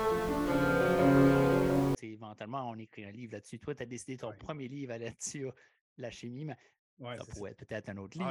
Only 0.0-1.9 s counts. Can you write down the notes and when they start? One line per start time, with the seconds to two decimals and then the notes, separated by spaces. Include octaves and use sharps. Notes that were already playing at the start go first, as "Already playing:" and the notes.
Already playing: A3
0.10 F3
0.28 D4
0.46 C#3 F3
0.63 B3
0.81 F#3
0.99 C#3
1.16 C#3
1.34 B3
1.52 F#3
1.69 C#3